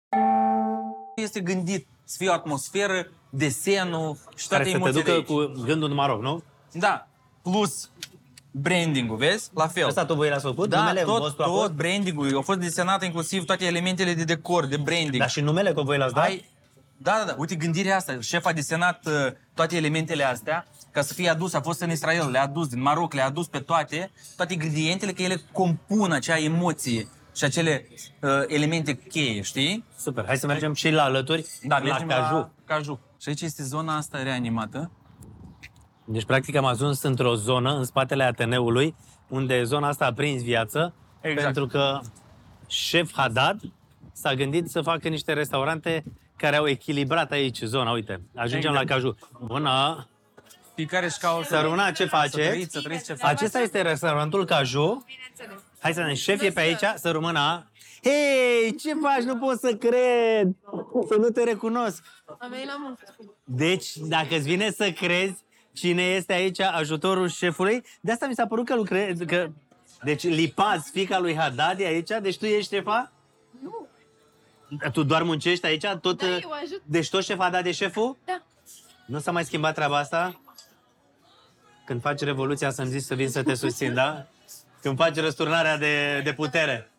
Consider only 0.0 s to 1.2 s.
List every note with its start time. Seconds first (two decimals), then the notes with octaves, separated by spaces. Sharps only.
0.13 A3 G5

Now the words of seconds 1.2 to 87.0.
este gândit să fie o atmosferă, desenul și Care toate să te emoțiile ducă aici. cu gândul în Maroc, nu? Da, plus branding-ul, vezi? La fel. Asta tot voi l-ați făcut? da, numele tot, vostru a tot fost? branding-ul. Au fost desenate inclusiv toate elementele de decor, de branding. Dar și numele că voi l-ați dat? Ai, da, da, da. Uite, gândirea asta. Șef a desenat uh, toate elementele astea ca să fie adus. A fost în Israel, le-a adus din Maroc, le-a adus pe toate, toate ingredientele, că ele compun acea emoție și acele uh, elemente cheie, știi? Super, hai să mergem și la alături, Da, la mergem Caju. la Caju. Și aici este zona asta reanimată. Deci, practic, am ajuns într-o zonă, în spatele Ateneului, unde zona asta a prins viață, Exact. pentru că șef Haddad s-a gândit să facă niște restaurante care au echilibrat aici zona. Uite, ajungem Exact. la Caju. Bună! Fiecare își caută... Săruna, ce Să faceți? trăiți, să trăiți ce faceți. Acesta este restaurantul Caju. Bineînțeles. Hai să ne șef e pe aici, să rămână. Hei, ce faci? Nu pot să cred! Să nu te recunosc. Am venit la muncă. Deci, dacă îți vine să crezi cine este aici ajutorul șefului, de asta mi s-a părut că lucrezi, că... Deci Lipaz, fica lui Haddad e aici, deci tu ești șefa? Nu. Tu doar muncești aici? Tot, Da, eu ajut. Deci tot șef Haddad e șeful? Da. Nu s-a mai schimbat treaba asta? Când faci revoluția să-mi zici să vin să te susțin, da? Când faci răsturnarea de, de putere.